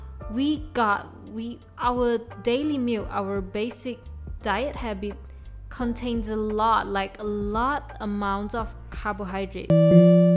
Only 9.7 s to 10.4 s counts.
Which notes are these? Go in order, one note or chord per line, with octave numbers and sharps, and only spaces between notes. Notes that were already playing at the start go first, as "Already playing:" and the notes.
Already playing: E3 D5
F3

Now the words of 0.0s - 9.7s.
We got we our daily meal our basic diet habit contains a lot like a lot amounts of carbohydrate.